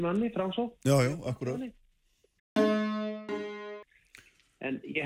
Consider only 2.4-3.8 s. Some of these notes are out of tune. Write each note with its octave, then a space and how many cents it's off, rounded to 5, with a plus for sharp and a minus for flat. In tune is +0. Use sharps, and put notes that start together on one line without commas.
G#3 +45
G#3 +0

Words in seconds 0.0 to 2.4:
sem manni, framsó. já, já, akkurat